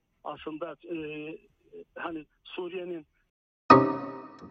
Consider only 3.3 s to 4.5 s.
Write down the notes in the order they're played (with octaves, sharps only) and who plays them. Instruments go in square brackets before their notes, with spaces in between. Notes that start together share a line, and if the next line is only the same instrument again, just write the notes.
[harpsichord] C3 C#4 D#4 D#6